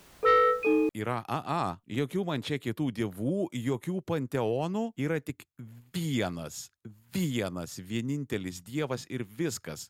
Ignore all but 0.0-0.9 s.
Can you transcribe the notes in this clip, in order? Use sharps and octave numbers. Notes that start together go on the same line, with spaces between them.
A4 B4 E6 A#6
D#4 A4 D#7